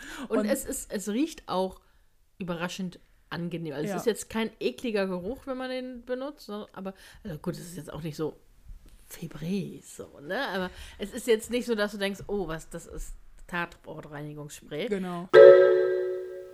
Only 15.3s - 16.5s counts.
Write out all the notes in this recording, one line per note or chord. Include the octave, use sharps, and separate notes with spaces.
F#4 A4 B4 C#5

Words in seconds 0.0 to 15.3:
Und, es, ist, es riecht auch überraschend angenehm. Also Ja. es ist jetzt kein ekliger Geruch, wenn man den benutzt, aber also gut, es ist jetzt auch nicht so Febrés, so, ne? Aber es ist jetzt nicht so, dass du denkst, oh, was, das ist Tatortreinigungsspray. Genau.